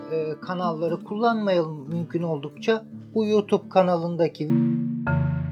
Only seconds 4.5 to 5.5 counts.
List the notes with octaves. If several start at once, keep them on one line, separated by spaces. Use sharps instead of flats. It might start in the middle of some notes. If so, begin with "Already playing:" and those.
Already playing: C#3 E3 A#3 E4
F2 C#3 E3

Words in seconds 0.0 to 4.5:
e, kanalları kullanmayalım mümkün oldukça. Bu YouTube kanalındaki